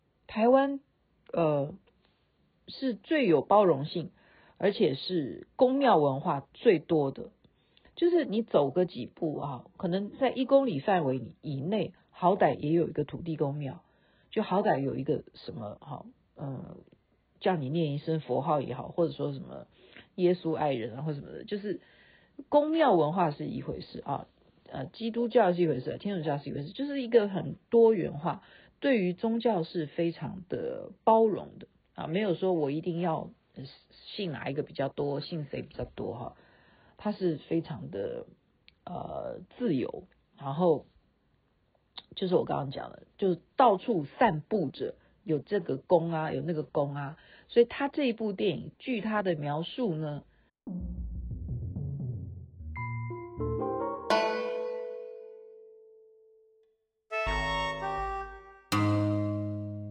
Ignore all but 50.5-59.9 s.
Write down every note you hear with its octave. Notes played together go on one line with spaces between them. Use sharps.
F3
A#1
A1
A#1
E2
A#2
F2
C#3
B2
F2
D#2
A#2 B5 C7
F4
D#2 A#2 A3 D4 A4 C6
E4 G4 A#4 C5 G5 C6
A#4 C#5 A#5 C#6
A3 B4
A4 E5
G#1 A#5 C#6
G4
G#2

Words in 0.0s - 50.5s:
台湾呃是最有包容性，而且是宫庙文化最多的。就是你走个几步啊，可能在一公里范围以内，好歹也有一个土地公庙，就好歹有一个什么哈，嗯，叫你念一声佛号也好，或者说什么耶稣爱人啊或什么的，就是宫庙文化是一回事啊。呃，基督教是一回事，天主教是一回事，就是一个很多元化，对于宗教是非常的包容的啊，没有说我一定要信哪一个比较多，信谁比较多哈，它是非常的呃自由，然后就是我刚刚讲的，就是到处散布着有这个宫啊，有那个宫啊，所以他这一部电影，据他的描述呢，